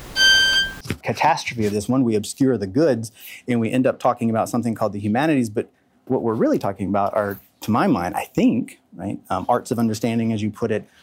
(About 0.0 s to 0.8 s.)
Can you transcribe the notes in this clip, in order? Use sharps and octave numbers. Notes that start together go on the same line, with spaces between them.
G6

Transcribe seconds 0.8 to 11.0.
catastrophe of this. One, we obscure the goods, and we end up talking about something called the humanities, but what we're really talking about are to my mind, I think, right, um, arts of understanding, as you put it,